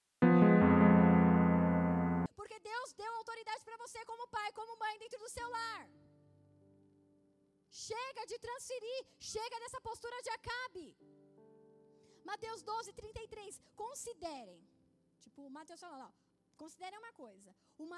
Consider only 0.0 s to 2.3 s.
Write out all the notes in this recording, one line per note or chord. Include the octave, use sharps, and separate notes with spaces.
F3 B3
G#3
F2
G#3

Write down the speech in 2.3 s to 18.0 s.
porque Deus deu autoridade para você como pai, como mãe dentro do seu lar. Chega de transferir, chega dessa postura de Acabe. Mateus 12, 33. Considerem. Tipo, Mateus falando, ó, considerem uma coisa: uma